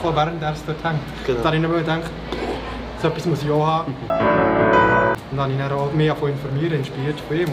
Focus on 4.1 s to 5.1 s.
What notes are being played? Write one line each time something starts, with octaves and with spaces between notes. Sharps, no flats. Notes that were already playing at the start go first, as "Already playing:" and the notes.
Already playing: A1 E5
A2 F#3 D4
A1
A2 F#3 D4
B1 B4
A2 F#3